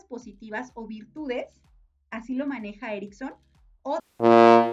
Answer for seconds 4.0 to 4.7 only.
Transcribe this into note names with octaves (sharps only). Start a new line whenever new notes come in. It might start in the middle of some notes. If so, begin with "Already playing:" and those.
A#2